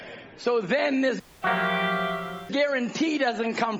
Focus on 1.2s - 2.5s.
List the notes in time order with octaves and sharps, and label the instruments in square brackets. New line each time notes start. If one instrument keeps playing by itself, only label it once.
[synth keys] F3 F#3 [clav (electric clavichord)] A#3 F#4 [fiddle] G4 [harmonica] E5 F5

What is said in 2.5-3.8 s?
guarantee doesn't come